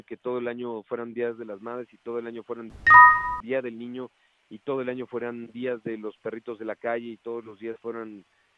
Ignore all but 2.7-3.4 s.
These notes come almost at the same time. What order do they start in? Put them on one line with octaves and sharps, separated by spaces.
A#6 D#6 B5